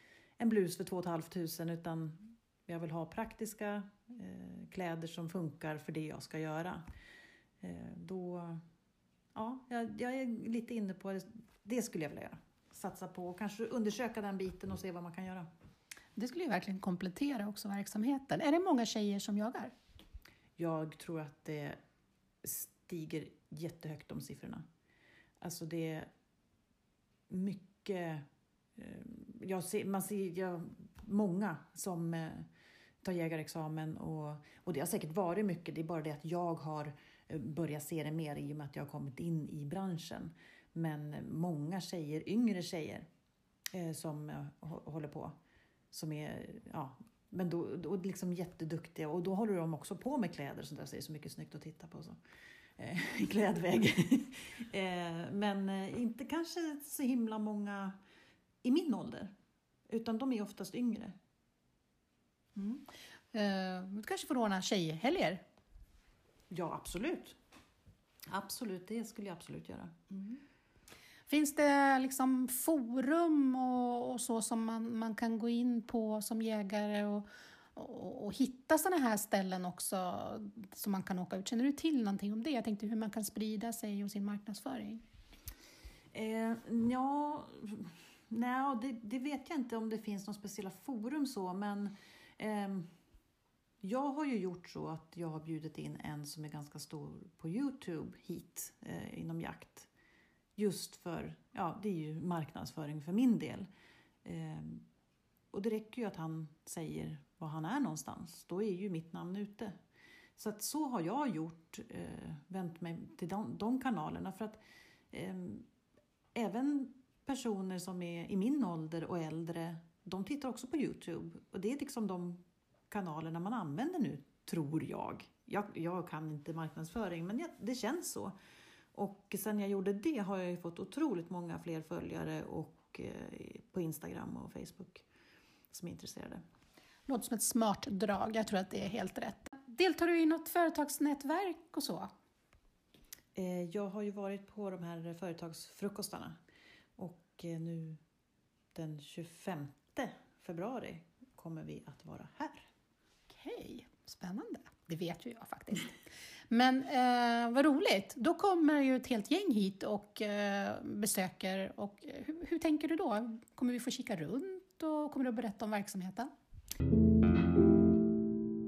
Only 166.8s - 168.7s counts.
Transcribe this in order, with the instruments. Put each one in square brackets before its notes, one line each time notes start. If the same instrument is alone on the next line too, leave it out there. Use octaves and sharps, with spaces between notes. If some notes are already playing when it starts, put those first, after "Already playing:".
Already playing: [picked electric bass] E2 [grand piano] C3
[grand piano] E3 A3
[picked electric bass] F2 [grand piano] E3
[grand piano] A3 E4 G4